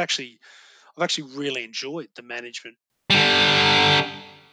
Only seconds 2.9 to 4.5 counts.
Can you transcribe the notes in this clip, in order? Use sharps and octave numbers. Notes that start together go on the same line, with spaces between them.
D3 G3